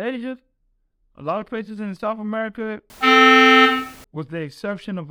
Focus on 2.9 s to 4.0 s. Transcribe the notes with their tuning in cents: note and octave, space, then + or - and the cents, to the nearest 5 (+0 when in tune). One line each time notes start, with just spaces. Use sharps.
C4 -10 A4 +0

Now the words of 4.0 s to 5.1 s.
with the exception of